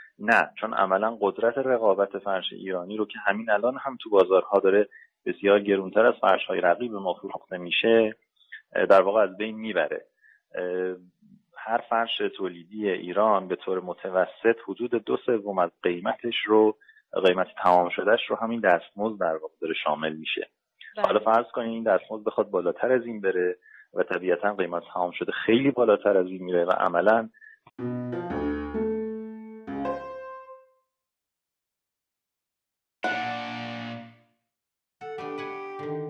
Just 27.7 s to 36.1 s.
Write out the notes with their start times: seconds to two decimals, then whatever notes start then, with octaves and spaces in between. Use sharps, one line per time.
27.79 B2
28.12 F3
28.30 D2
28.74 A3
29.67 C#2
29.85 C5
33.04 A#2 D4 F#5
35.01 A4 F#5
35.18 A3 B3 D4 G4
35.38 B4 F#5 G#5
35.79 D3 D#3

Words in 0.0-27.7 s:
نه چون عملا قدرت رقابت فرش ایرانی رو که همین الان هم تو بازارها داره بسیار گرونتر از فرش های رقیب ما فروخته میشه در واقع از بین می‌بره. هر فرش تولیدی ایران به طور متوسط حدود دو سوم از قیمتش رو قیمت تمام شدهش رو همین دستمزد در واقع داره شامل میشه بله. حالا فرض کنید این دستمزد بخواد بالاتر از این بره و طبیعتا قیمت تمام شده خیلی بالاتر از این میره و عملا